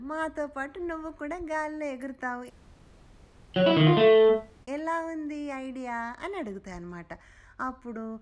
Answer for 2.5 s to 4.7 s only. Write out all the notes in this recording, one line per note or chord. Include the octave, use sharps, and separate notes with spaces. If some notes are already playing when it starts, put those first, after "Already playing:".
F#3
E4
D#3
F4
A3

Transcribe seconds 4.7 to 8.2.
ఎలా ఉంది ఐడియా అని అడుగుతాయి అనమాట అప్పుడు